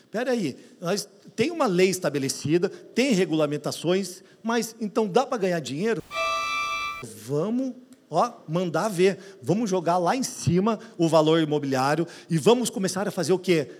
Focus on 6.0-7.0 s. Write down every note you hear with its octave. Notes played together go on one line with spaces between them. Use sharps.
E5 D6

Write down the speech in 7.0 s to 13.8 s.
Vamos, ó, mandar ver. Vamos jogar lá em cima o valor imobiliário e vamos começar a fazer o quê?